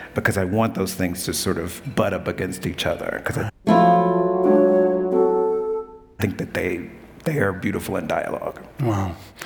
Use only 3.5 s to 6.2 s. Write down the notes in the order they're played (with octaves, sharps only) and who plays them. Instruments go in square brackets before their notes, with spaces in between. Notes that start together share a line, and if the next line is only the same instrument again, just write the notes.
[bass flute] F3 [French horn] F#3 [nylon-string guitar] A3 E4 F4
[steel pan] G#3 D4 F#4 [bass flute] C#5
[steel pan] C4 F#4 [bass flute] A4